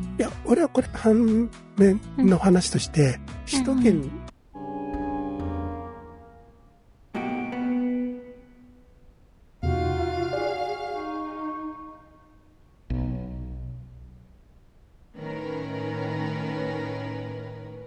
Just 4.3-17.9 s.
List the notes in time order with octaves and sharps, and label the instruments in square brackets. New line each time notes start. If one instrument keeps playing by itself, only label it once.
[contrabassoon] G2 [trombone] C#3 [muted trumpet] G#5
[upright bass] D4
[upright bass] E2 [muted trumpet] A#3
[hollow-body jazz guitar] G#2 B2 A#3 F#4 G4
B3
[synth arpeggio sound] E2 C3 [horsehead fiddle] D#4 F4 [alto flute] F#4 [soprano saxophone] F5
[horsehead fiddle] G#4 [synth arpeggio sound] D5
[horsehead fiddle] D#4 [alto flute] C#6
[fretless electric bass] B1
[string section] A2 D#3 C#4 A#4 B4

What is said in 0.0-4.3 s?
や、俺はこれ反面の話として、首都圏、